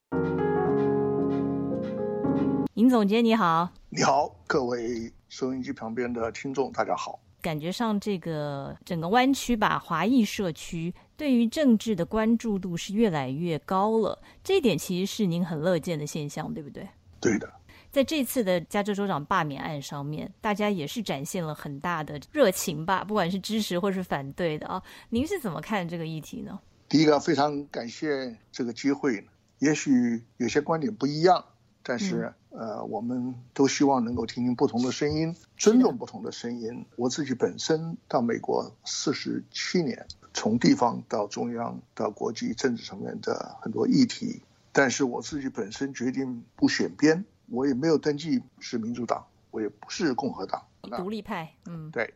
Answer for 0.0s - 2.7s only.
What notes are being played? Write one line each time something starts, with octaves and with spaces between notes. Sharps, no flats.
F2 D#3 F#3 A#4
G#4
F#4
F#2 C#3 G#3 G#4
F#2 C#3 F3 G#3
A#2 F3 G#3 C5
G#4
F2 C3 D#3 G#3 C#4
C#4